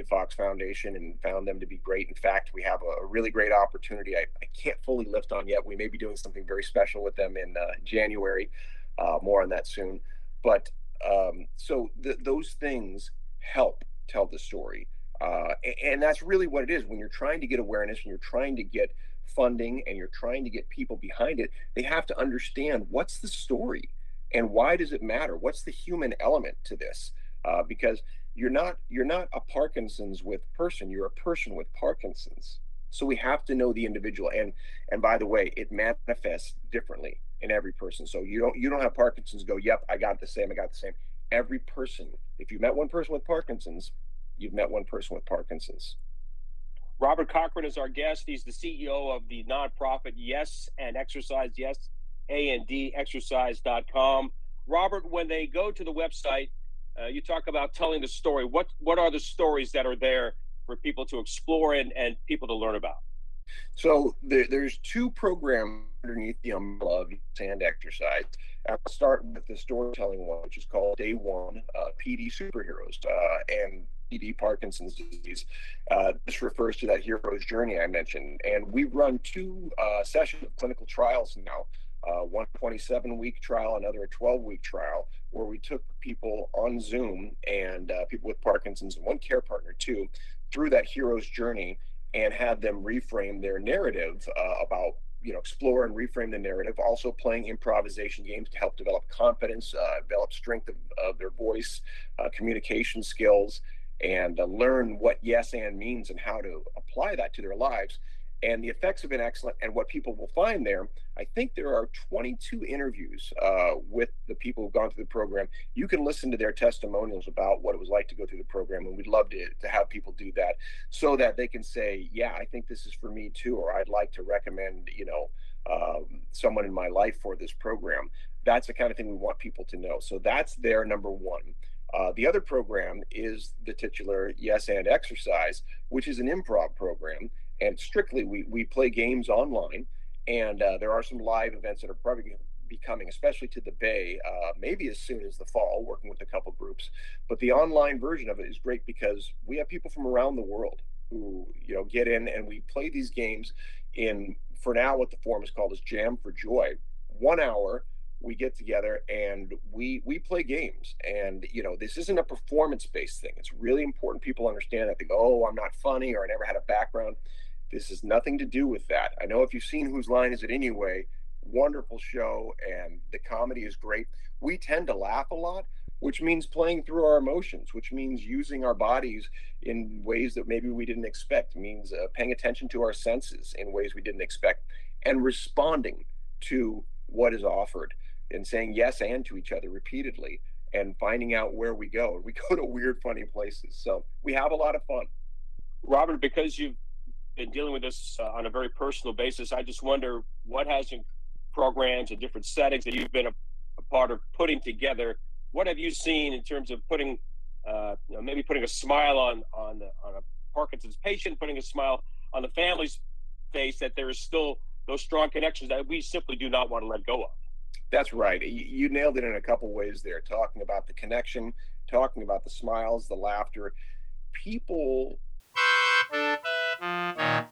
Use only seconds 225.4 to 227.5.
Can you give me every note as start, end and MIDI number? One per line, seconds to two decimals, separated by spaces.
225.56 226.01 71
225.56 226.01 72
225.56 226.01 85
225.56 226.01 88
225.56 226.01 91
226.12 226.34 62
226.12 226.34 69
226.44 226.73 71
226.44 226.73 76
226.81 227.10 53
227.17 227.38 46
227.17 227.38 51
227.17 227.38 63
227.17 227.38 73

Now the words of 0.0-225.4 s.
Fox foundation and found them to be great. In fact we have a, really great opportunity I, I, can't fully lift on yet. We may be doing something very special with them in uh, january uh, more on that soon but um, so th- those things help tell the story. Uh, and that's really what it is when you're trying to get awareness and you're trying to get funding and you're trying to get people behind it, they have to understand what's the story and why does it matter? What's the human element to this? Uh, because you're not you're not a Parkinson's with person. You're a person with Parkinson's. So we have to know the individual. And and by the way, it manifests differently in every person. So you don't you don't have Parkinson's go, yep, I got the same, I got the same. Every person, if you met one person with Parkinson's, you've met one person with Parkinson's. Robert Cochran is our guest. He's the CEO of the nonprofit Yes and Exercise, Yes, A and D exercise.com. Robert, when they go to the website, uh, you talk about telling the story. What what are the stories that are there for people to explore and, and people to learn about? So there, there's two programs underneath the umbrella of sand exercise. I'll start with the storytelling one, which is called Day One uh, PD Superheroes uh, and PD Parkinson's disease. Uh, this refers to that hero's journey I mentioned. And we run two uh, sessions of clinical trials now. Uh, one 27 week trial, another a 12 week trial, where we took people on Zoom and uh, people with Parkinson's and one care partner too through that hero's journey and had them reframe their narrative uh, about you know explore and reframe the narrative also playing improvisation games to help develop confidence uh, develop strength of, of their voice uh, communication skills and uh, learn what yes and means and how to apply that to their lives and the effects have been excellent. And what people will find there, I think there are 22 interviews uh, with the people who've gone through the program. You can listen to their testimonials about what it was like to go through the program, and we'd love to, to have people do that so that they can say, "Yeah, I think this is for me too," or "I'd like to recommend," you know, um, someone in my life for this program. That's the kind of thing we want people to know. So that's their number one. Uh, the other program is the titular Yes and Exercise, which is an improv program and strictly we we play games online, and uh, there are some live events that are probably be coming, especially to the Bay, uh, maybe as soon as the fall, working with a couple groups. But the online version of it is great because we have people from around the world who you know get in and we play these games in for now what the form is called is jam for joy. One hour we get together and we we play games. And you know this isn't a performance based thing. It's really important people understand that they go oh i'm not funny or i never had a background this has nothing to do with that. I know if you've seen Whose Line Is It Anyway, wonderful show and the comedy is great. We tend to laugh a lot, which means playing through our emotions, which means using our bodies in ways that maybe we didn't expect, means uh, paying attention to our senses in ways we didn't expect, and responding to what is offered and saying yes and to each other repeatedly and finding out where we go. We go to weird, funny places. So we have a lot of fun. Robert, because you've been dealing with this uh, on a very personal basis. I just wonder what has in programs and different settings that you've been a, a, part of putting together. What have you seen in terms of putting, uh, you know, maybe putting a smile on on the, on a Parkinson's patient, putting a smile on the family's face that there is still those strong connections that we simply do not want to let go of. That's right. You nailed it in a couple ways there, talking about the connection, talking about the smiles, the laughter. People